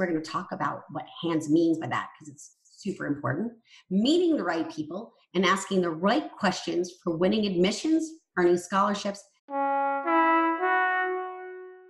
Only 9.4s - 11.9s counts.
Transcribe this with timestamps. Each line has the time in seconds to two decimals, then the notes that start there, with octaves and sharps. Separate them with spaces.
9.51 C#4
10.06 E4
10.60 F#4